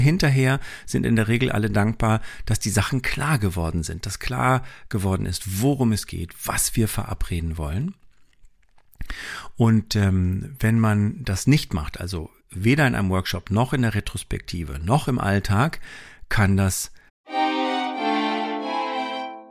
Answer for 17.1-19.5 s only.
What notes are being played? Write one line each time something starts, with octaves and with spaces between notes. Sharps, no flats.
C4 D#4 G4 G5
F#5
A3 D4 F4 A4 G5
A3 C4 E4 G#5
G5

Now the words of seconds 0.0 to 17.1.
Hinterher sind in der Regel alle dankbar, dass die Sachen klar geworden sind, dass klar geworden ist, worum es geht, was wir verabreden wollen. Und ähm, wenn man das nicht macht, also weder in einem Workshop noch in der Retrospektive noch im Alltag, kann das